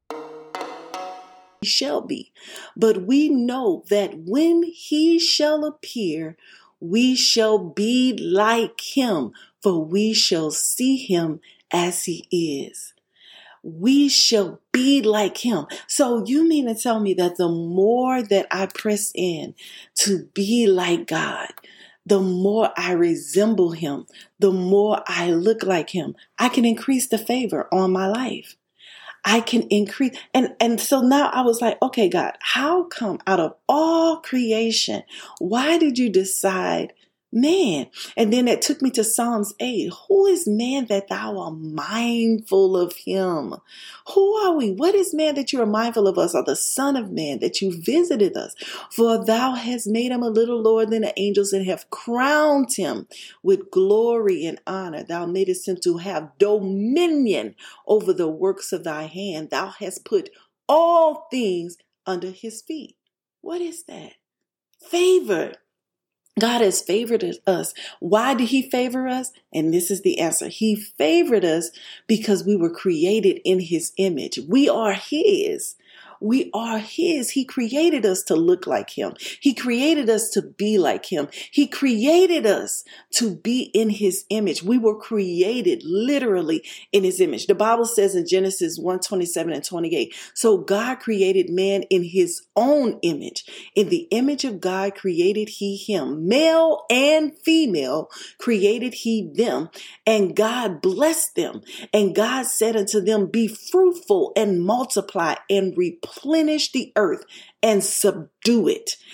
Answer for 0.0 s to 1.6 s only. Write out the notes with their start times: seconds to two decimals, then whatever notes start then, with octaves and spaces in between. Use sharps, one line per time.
0.10 D#3
0.55 F#3
0.61 E3
0.94 F#3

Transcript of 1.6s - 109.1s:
shall be. But we know that when he shall appear, we shall be like him, for we shall see him as he is. We shall be like him. So you mean to tell me that the more that I press in to be like God, the more I resemble him, the more I look like him, I can increase the favor on my life. I can increase. And, and so now I was like, okay, God, how come out of all creation, why did you decide man. And then it took me to Psalms 8. Who is man that thou art mindful of him? Who are we? What is man that you are mindful of us, or the Son of Man that you visited us? For thou hast made him a little lower than the angels and have crowned him with glory and honor. Thou madest him to have dominion over the works of thy hand. Thou hast put all things under his feet. What is that? Favor. God has favored us. Why did He favor us? And this is the answer. He favored us because we were created in His image. We are His. We are His. He created us to look like Him. He created us to be like Him. He created us to be in His image. We were created literally in His image. The Bible says in Genesis 1 27 and 28. So God created man in His own image. In the image of God created He him. Male and female created He them. And God blessed them. And God said unto them, Be fruitful and multiply and replenish the earth and subdue it